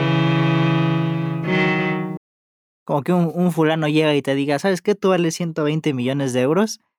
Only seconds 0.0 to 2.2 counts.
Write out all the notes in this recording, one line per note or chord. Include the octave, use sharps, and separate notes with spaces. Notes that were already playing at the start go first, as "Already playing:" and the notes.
Already playing: C#3 E3
D#3 F#3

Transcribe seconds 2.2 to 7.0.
como que un, fulano llega y te diga, ¿sabes qué? Tú vales 120 millones de euros.